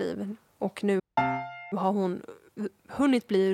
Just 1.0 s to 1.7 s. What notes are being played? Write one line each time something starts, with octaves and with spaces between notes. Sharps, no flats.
C3 F5 A5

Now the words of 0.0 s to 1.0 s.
liv. Och nu